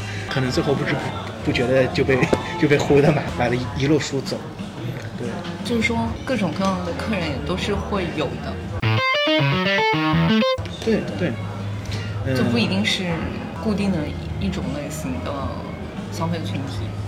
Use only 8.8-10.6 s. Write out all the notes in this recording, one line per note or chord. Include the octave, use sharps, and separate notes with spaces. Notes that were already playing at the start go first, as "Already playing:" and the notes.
A2
C5
D5
D#4
C#3
F#3
G3
A4
D#3
E2
A3
C5